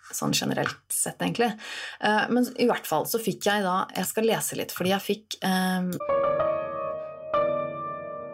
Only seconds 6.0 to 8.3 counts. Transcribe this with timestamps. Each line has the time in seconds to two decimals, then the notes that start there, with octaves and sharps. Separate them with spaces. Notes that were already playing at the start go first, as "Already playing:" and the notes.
Already playing: D5 D6
6.09 C#5 C#6
6.23 D5 D6
6.39 D#5 D#6
7.34 D5 D6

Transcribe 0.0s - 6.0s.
Sånn generelt sett, egentlig. Eh, men i hvert fall så fikk jeg da Jeg skal lese litt, fordi jeg fikk eh,